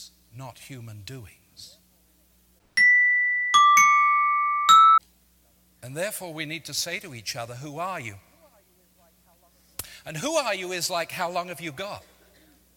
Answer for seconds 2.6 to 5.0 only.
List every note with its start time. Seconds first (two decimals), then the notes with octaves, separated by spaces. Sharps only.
2.77 B6
3.54 D6
3.77 C#7
4.69 E6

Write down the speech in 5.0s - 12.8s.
And therefore, we need to say to each other, Who are you? And who are you is like, How long have you got?